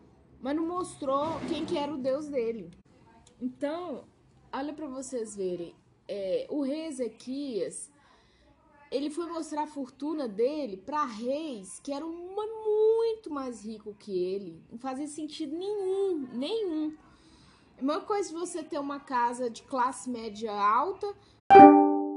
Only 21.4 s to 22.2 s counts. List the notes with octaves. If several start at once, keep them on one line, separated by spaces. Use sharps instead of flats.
D4 G4 G5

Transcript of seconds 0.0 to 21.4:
mas não mostrou quem que era o Deus dele. Então, olha para vocês verem, é, o rei Ezequias, ele foi mostrar a fortuna dele para reis que eram muito mais ricos que ele. Não fazia sentido nenhum, nenhum. É a mesma coisa você ter uma casa de classe média alta